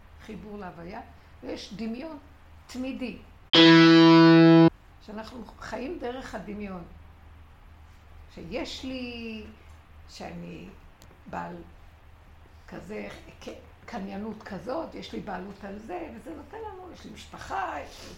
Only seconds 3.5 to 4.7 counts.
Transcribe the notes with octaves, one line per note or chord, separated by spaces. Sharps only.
E3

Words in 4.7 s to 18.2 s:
שאנחנו חיים דרך הדמיון. שיש לי, שאני בעל כזה, קניינות כזאת, יש לי בעלות על זה, וזה נותן לנו, יש לי משפחה, יש לי